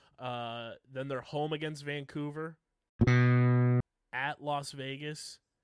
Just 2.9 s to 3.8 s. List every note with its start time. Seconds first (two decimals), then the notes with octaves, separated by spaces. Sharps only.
3.01 A#2
3.07 B2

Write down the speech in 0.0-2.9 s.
Uh, then they're home against Vancouver,